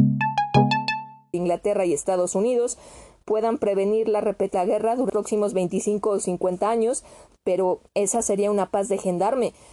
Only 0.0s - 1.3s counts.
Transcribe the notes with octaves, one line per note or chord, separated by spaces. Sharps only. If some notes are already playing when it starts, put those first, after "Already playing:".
Already playing: C#3 G#3 B3
A5
G#5
C#3 G#3 B3 G#5
A5
A5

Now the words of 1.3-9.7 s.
Inglaterra y Estados Unidos puedan prevenir la repeta guerra de los próximos 25 o 50 años, pero esa sería una paz de gendarme.